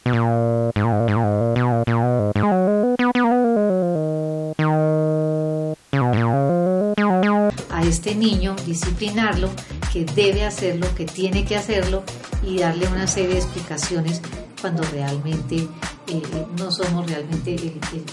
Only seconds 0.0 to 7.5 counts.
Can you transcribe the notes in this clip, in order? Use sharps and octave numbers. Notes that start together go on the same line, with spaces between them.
B2
A#2
G#2
A#2
G#2
A#2
G#2
A#2
G#2
A#2
B2
A#2
A#2
B2
G#2
G#2
G#3
F#3
G#3
B3
B3
B3
A#3
B3
A#3
G#3
F#3
F3
D#3
D#3
C#3
B2
G#2
A#2
C#3
F3
F#3
G#3
G#3
F#3
G#3